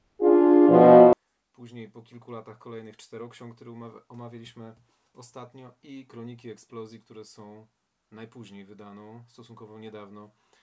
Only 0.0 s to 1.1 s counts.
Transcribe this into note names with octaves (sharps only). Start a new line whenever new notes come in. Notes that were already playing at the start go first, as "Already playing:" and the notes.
D4 F4 G#4
B2 F3